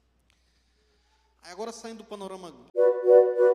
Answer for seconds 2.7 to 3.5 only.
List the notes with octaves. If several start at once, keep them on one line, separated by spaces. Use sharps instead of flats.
F#4 B4 D5
F#4 B4 D5
F#4 B4 D5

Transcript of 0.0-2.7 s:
Agora, saindo do panorama